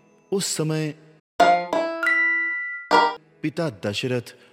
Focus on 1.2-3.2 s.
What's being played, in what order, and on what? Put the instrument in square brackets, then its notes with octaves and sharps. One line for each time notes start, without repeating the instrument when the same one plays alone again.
[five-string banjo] F3 F5
E4
[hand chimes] F6 B6
[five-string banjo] G4 A#4 B5